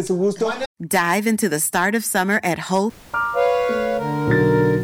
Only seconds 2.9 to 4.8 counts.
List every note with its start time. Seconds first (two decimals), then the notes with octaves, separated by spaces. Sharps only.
3.14 A#5 D6 F6
3.36 B4 C#5 F5
3.69 A3
3.98 D3 A#4
4.27 B1 F#3 A6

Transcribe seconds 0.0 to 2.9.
su gusto. Dive into the start of summer at Whole